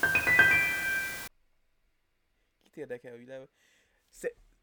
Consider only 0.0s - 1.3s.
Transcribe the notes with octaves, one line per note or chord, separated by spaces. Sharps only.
G6
D#7
B6
G6
D7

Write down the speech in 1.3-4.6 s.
Kit érdekel a világ? Sze-